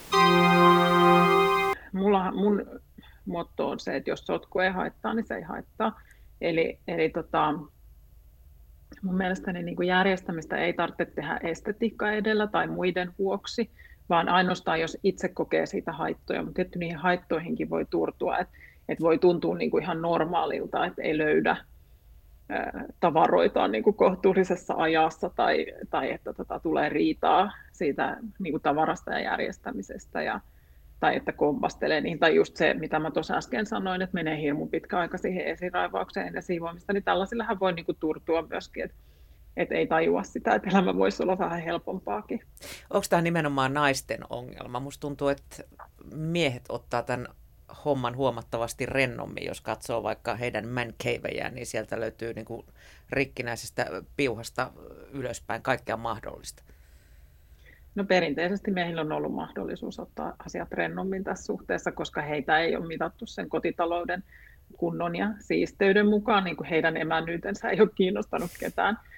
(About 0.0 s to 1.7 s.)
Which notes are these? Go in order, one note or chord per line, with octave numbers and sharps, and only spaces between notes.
F3 G4 C6 D#6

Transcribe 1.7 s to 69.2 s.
mulla, mun motto on se, että jos sotku ei haittaa, niin se ei haittaa. Eli, eli tota, Mun mielestäni niin kuin järjestämistä ei tarvitse tehdä estetiikka edellä tai muiden vuoksi, vaan ainoastaan jos itse kokee siitä haittoja, mutta tietty niihin haittoihinkin voi turtua, että, että voi tuntua niin kuin ihan normaalilta, että ei löydä tavaroitaan niin kuin kohtuullisessa ajassa tai, tai että tota, tulee riitaa siitä niin kuin tavarasta ja järjestämisestä. Ja, tai että kompastelee niin, tai just se, mitä mä tuossa äsken sanoin, että menee hirmu pitkä aika siihen esiraivaukseen ja siivoamista, niin tällaisillähän voi niin kuin turtua myöskin, että et ei tajua sitä, että elämä voisi olla vähän helpompaakin. Onko tämä nimenomaan naisten ongelma? Musta tuntuu, että miehet ottaa tämän homman huomattavasti rennommin, jos katsoo vaikka heidän man niin sieltä löytyy niin kuin rikkinäisestä piuhasta ylöspäin kaikkea mahdollista. No perinteisesti miehillä on ollut mahdollisuus ottaa asiat rennommin tässä suhteessa, koska heitä ei ole mitattu sen kotitalouden kunnon ja siisteyden mukaan, niin kuin heidän emännyytensä ei ole kiinnostanut ketään.